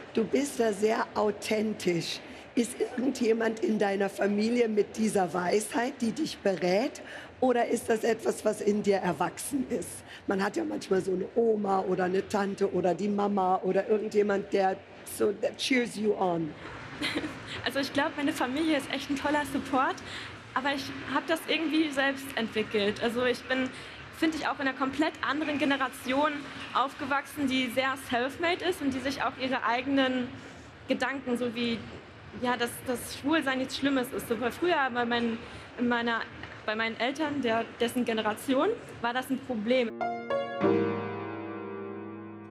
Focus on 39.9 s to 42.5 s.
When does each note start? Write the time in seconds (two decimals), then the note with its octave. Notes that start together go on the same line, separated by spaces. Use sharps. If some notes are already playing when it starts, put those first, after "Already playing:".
Already playing: A#2
40.01 F5
40.30 C#5
40.61 G#2 E3 G3 A#3